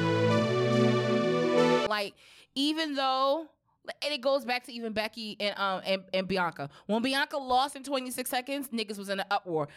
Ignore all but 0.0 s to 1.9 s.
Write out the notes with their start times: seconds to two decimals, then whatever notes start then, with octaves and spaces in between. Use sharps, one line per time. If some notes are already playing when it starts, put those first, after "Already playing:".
Already playing: A2 E3 A3 B4
0.29 B2 A3 F#4 D5
0.71 D5
1.14 E3 B3 F#4 B4
1.57 A4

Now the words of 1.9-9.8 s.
Like even though. And it goes back to even Becky and um and, and Bianca. When Bianca lost in 26 seconds, niggas was in an uproar.